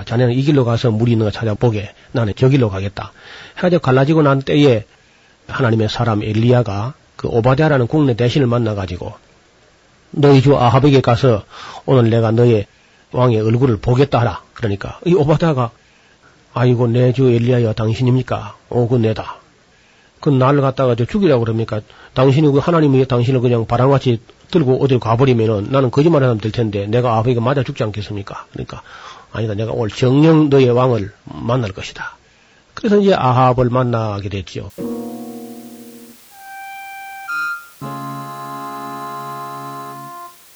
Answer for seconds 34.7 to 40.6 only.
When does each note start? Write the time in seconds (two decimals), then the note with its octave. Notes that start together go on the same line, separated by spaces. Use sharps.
34.78 A#3 B3 D#4 F4 A#4 C#5
36.32 G5
37.28 D#6 F6
37.82 C#3 G#3 A3 C#4 F4 G#4 E6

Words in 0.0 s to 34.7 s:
자네는 이 길로 가서 물이 있는 거 찾아보게. 나는 저 길로 가겠다. 해가지고 갈라지고 난 때에 하나님의 사람 엘리야가 그 오바댜라는 국내 대신을 만나가지고 너희 주 아합에게 가서 오늘 내가 너의 왕의 얼굴을 보겠다 하라. 그러니까 이 오바댜가 아이고 내 주 엘리야여 당신입니까? 오, 그 내다. 그 나를 갖다가 저 죽이라고 그럽니까? 당신이 그 하나님이 당신을 그냥 바람같이 들고 어딜 가버리면은 나는 거짓말 하면 될 텐데 내가 아버지가 맞아 죽지 않겠습니까? 그러니까 아니다 내가 오늘 정령 너의 왕을 만날 것이다. 그래서 이제 아합을 만나게 됐죠.